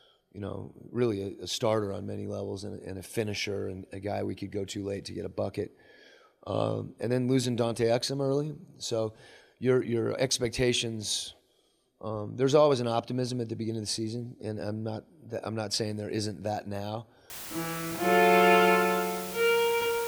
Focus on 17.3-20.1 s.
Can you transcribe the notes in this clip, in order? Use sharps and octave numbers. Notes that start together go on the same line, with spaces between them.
E3
F#3 F4 A4
A#4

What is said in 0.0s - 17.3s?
you know really a, a starter on many levels and, and, a finisher and a guy we could go to late to get a bucket. Um, and then losing Dante Exum early, so your your expectations. Um, there's always an optimism at the beginning of the season, and I'm not I'm not saying there isn't that now,